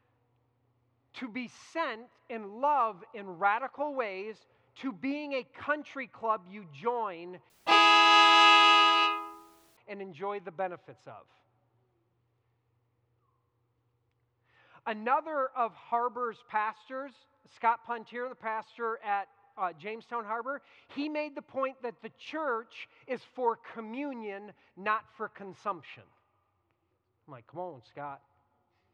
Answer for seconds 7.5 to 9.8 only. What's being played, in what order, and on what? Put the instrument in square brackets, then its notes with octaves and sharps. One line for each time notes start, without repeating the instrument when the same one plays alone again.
[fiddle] E4 G#4